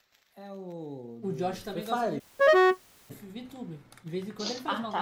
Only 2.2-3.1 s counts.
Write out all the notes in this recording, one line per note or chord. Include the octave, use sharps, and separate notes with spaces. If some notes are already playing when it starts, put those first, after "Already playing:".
C#5
D#5
F#4